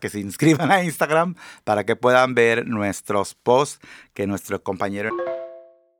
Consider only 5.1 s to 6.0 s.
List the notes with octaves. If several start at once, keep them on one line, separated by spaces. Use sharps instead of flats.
F4
C5
E5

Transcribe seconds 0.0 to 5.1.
que se inscriban a Instagram para que puedan ver nuestros posts, que nuestro compañero